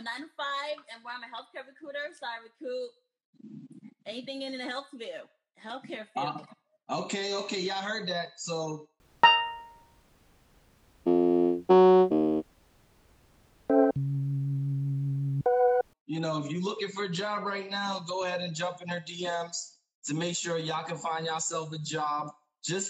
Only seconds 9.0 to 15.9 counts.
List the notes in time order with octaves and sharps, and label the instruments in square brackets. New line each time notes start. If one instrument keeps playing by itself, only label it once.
[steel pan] A#5
[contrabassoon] F2
F#3
D#2
[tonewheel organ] C#4 A4 C5 E5 G5
C#3
B4 F#5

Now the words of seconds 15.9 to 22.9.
you know, if you're looking for a job right now, go ahead and jump in her DMs to make sure y'all can find yourself a job. Just